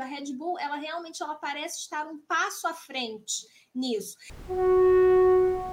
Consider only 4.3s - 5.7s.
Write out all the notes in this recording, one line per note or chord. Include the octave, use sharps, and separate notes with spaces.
F#4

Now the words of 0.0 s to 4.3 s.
A Red Bull, ela realmente ela parece estar um passo à frente nisso.